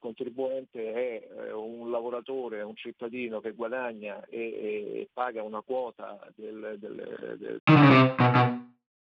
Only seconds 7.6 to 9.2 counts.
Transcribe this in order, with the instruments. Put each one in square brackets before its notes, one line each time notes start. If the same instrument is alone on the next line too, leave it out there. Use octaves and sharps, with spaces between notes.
[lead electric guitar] D#3
D3
C#3
C3
B2
B2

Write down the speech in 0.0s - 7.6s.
contribuente è eh, un lavoratore, un cittadino che guadagna e, e paga una quota del, del, de,